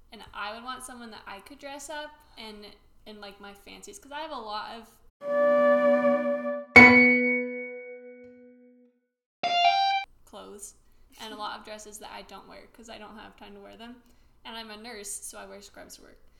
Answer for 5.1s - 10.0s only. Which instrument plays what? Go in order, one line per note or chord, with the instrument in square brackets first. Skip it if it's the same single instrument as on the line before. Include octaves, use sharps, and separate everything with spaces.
[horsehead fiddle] B3 D5
[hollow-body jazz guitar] B3 [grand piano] C#7
[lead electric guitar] F5
G5